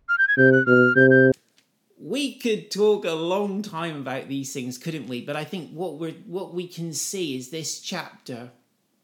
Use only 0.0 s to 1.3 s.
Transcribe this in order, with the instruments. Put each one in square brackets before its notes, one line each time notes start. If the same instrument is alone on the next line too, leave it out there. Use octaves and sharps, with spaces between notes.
[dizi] F6
G6
G#6
[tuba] C3 [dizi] G6
[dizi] F#6
[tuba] B2 [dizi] F6
[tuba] C3 [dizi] G6
[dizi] G6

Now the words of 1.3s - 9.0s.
We could talk a long time about these things, couldn't we? But I think what we're what we can see is this chapter